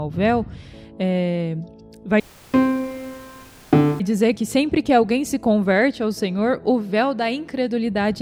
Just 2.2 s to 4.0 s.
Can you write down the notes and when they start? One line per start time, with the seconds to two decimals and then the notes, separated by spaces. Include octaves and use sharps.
2.54 C4
3.73 D3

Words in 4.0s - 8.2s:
dizer que sempre que alguém se converte ao Senhor, o véu da incredulidade